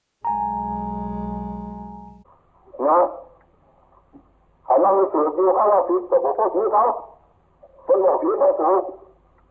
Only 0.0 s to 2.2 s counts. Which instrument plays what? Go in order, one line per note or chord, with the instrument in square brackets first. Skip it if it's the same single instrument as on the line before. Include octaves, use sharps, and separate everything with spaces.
[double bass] B1 G#3 [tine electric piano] G#5 A#5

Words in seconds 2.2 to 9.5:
นะถ้าเราไม่ถูกดูเขาว่าผิดแต่ผมก็ผิดเขาคนบอกผิดเขาถูก